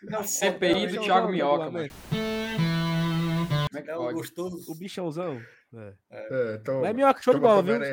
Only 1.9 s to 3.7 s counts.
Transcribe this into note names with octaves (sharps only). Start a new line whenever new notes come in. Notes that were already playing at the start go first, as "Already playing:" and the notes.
A3
E3
D3